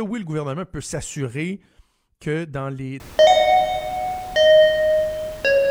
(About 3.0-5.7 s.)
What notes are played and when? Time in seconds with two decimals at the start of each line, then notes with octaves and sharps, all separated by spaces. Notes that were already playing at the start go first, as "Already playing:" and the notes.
3.19 D#5
3.27 F#5
4.36 D#5
5.45 C#5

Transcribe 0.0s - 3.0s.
oui, le gouvernement peut s'assurer que dans les